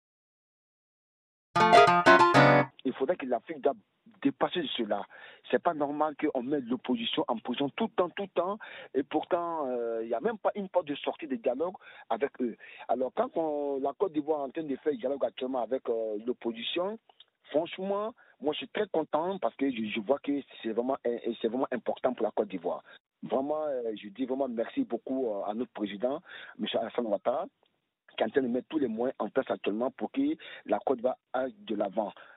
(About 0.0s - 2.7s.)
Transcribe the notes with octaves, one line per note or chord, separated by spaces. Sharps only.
F3 A3
G#4 A#4 C5 E5 F5
F3
F#3 C#4 F4 E5
F4 A5
C#3 F#3 G#3 B3 D4